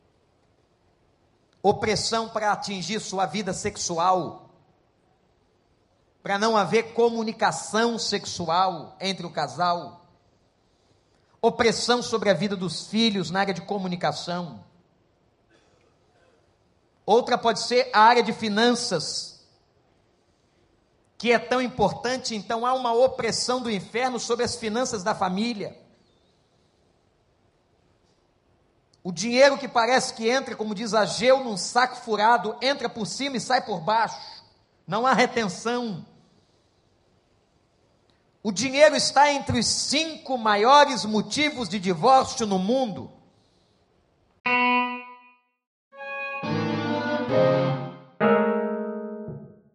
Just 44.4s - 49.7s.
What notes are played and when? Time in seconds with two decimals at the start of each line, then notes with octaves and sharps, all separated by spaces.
44.46 B3
45.95 C#5 G#5
46.44 A2 D#3 E3 D4
46.83 A#3 B3 B4
47.29 C#3 F3 C4 G#4 A4 C5 D#5 G5
48.21 G#3 A3 G#4 A#4 C#5 E5